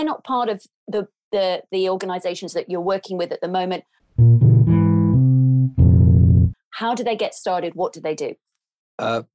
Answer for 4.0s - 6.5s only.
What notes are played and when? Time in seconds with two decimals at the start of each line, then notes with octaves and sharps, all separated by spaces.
4.18 A#2
4.41 A#2 C#3 E3
4.67 G#2 E3
5.13 C3
5.78 A#1 F2 C3